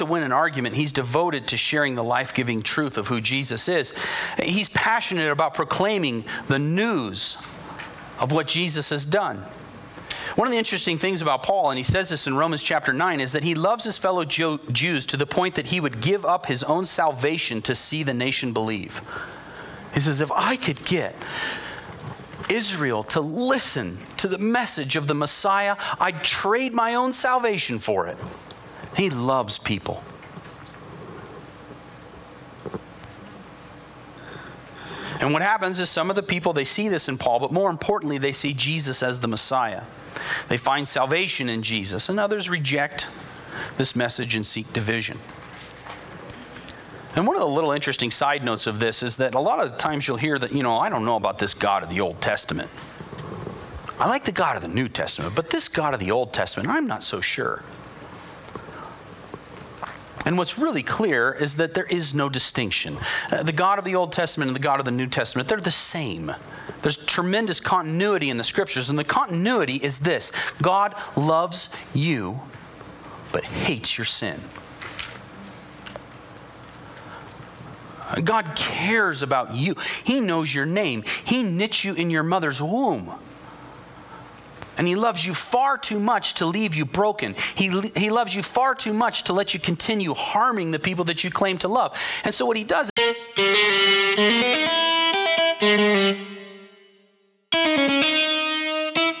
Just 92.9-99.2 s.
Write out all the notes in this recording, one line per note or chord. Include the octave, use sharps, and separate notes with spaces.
A#3
G3
G#3
G3
G#3
A#3
B3
D#4
E4
G4
E4
E4
G#3
G#3
G3
E4
D#4
C#4
C#4
D#4
E4